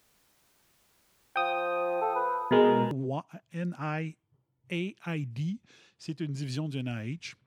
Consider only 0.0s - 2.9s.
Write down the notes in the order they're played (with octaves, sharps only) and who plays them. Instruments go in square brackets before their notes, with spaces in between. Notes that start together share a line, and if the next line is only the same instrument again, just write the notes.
[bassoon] F3 [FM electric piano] G5 D#6
[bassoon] A4
B4
[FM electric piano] B2 G#3 [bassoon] A#4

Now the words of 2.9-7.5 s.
NIAID, c'est une division du NIH.